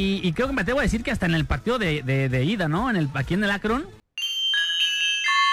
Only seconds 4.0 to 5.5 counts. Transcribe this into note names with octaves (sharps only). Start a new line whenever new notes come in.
F7 G7
G#6 F#7
E7 F7 G7
F7
C#6 A6 C7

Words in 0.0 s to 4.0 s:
y, creo que me atrevo a decir que hasta en el partido de, de, ida, ¿no? En el, aquí en el Akron,